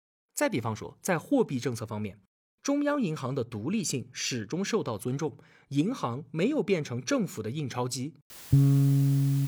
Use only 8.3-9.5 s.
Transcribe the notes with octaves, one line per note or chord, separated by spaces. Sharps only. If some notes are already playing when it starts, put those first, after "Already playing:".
C#3